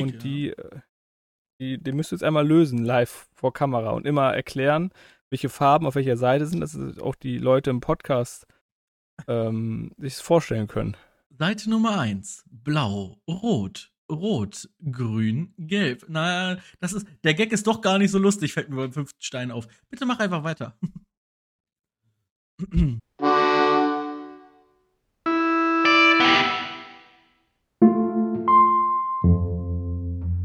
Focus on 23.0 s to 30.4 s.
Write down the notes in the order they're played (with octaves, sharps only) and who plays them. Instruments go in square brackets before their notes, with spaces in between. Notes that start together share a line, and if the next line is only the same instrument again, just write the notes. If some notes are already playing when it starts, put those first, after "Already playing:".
[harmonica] D3 F#4
[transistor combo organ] E4
[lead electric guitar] D5
B3 G4
[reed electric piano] A3 F4
C6
F2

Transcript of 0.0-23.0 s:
Und die, äh, die, die müsst ihr jetzt einmal lösen, live vor Kamera und immer erklären, welche Farben auf welcher Seite sind, dass auch die Leute im Podcast ähm, sich vorstellen können. Seite Nummer 1. Blau, rot, rot, grün, gelb. Na, das ist, der Gag ist doch gar nicht so lustig, fällt mir beim fünften Stein auf. Bitte mach einfach weiter. Äh,